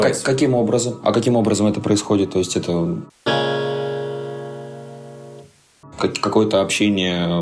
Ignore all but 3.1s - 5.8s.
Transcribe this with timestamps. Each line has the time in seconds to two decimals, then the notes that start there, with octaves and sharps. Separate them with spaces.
3.27 A#2 C#3 G#3 C#4 G#5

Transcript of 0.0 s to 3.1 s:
А как, каким образом? А каким образом это происходит? То есть это